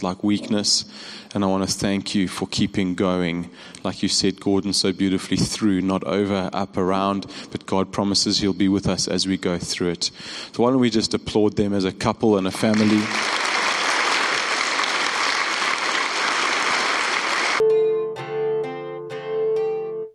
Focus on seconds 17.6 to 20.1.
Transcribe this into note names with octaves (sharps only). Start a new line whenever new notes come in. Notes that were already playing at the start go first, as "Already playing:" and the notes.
Already playing: D3 F3 A3
F4
D3 F3 A3 G4
C4
D3 F3 A3 C4
G4